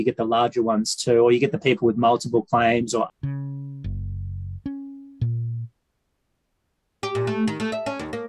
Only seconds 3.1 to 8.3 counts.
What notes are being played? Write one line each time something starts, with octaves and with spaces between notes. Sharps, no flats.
C#3
F#1
C#4
A#2
G4
A#2
A3
D#3
A3
E5
C#4
D#2
A#3